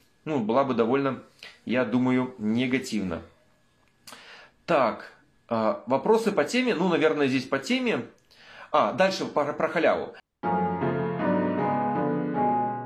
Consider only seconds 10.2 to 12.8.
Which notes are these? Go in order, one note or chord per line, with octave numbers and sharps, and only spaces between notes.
F#2 F3 A3 C#4
C#3 F3 A3 F4
G#2 F#3 B3 D4
C#3 G#3 B3
D3 F3 B3
B2 G#3 C#4 G#4